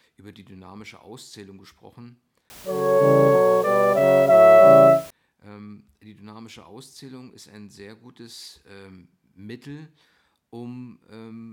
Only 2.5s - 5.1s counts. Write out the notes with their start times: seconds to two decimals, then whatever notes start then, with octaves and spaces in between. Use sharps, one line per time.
2.67 C#3 F#3 A4 C#5
2.99 C#3 E3 G3
3.31 B2 F#3
3.63 B2 G3 B4 D5
3.95 C#3 F#3 C#5 E5
4.27 A2 F#3 C#5 E5
4.59 C#3 E3 G3